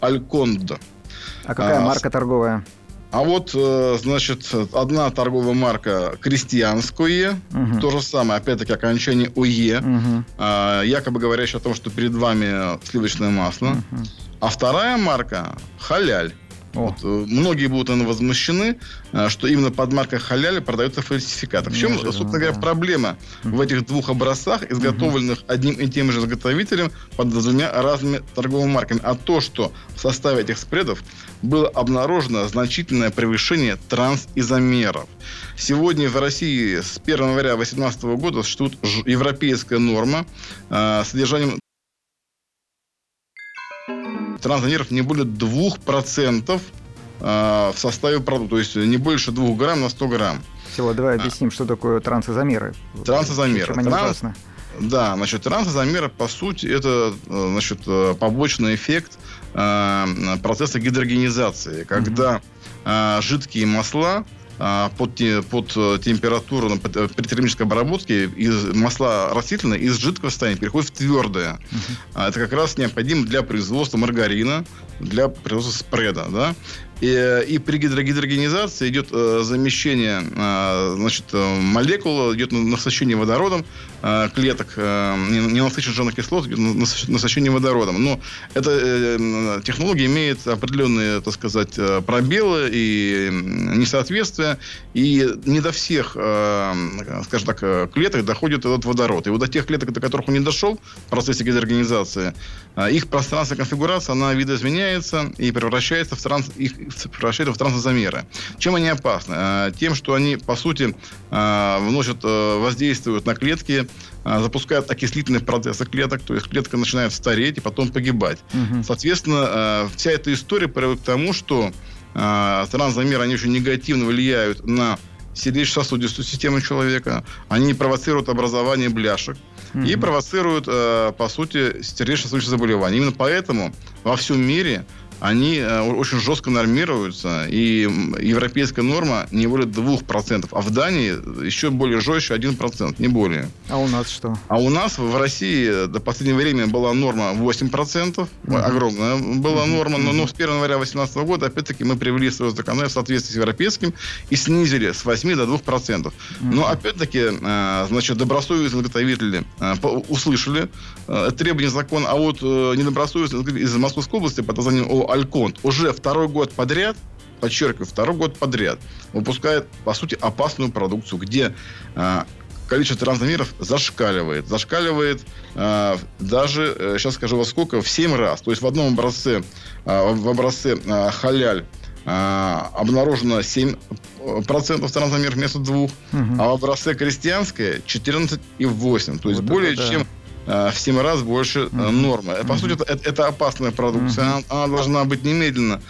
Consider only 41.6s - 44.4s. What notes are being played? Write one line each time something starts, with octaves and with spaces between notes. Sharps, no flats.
G#6 C7
B5 C6 F#6 G6 C#7 E7
D5
B3 G4 D#5
A3 A5 C#6 D7
G#3 D#4